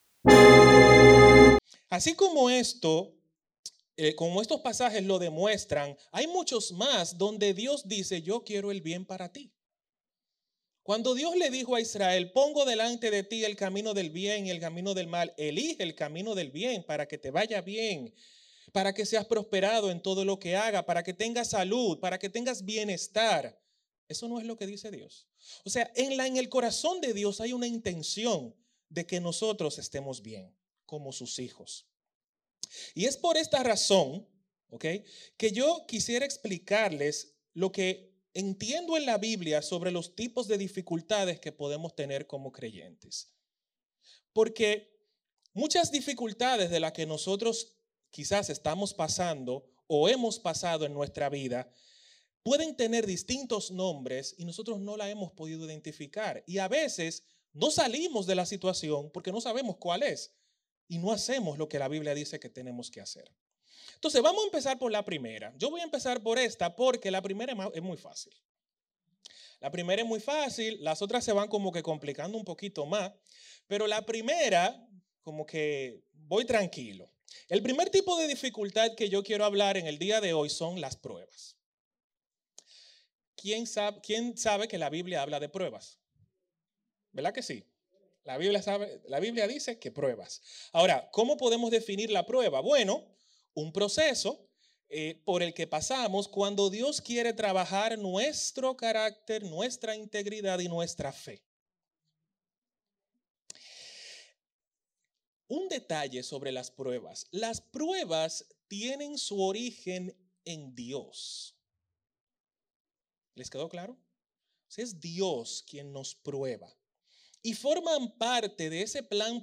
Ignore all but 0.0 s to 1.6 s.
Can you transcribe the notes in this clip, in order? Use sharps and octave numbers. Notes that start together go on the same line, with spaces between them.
C2 B2 C4 G#4 A6 C7